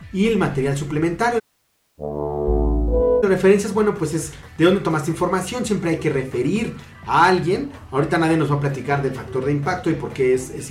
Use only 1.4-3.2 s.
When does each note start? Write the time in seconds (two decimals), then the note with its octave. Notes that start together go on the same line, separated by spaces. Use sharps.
2.00 D2
2.47 A1
2.88 F2 A3 B4